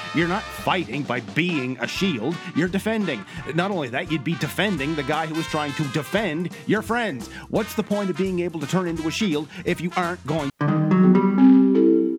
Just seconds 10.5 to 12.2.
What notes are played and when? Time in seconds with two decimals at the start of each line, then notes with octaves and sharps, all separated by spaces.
10.61 D3
10.68 D#3 G3
10.91 F#3
11.03 B3 D#4 G#4
11.15 G3
11.38 C4
11.75 E4 A4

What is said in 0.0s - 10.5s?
You're not fighting by being a shield, you're defending. Not only that, you'd be defending the guy who was trying to defend your friends. What's the point of being able to turn into a shield if you aren't going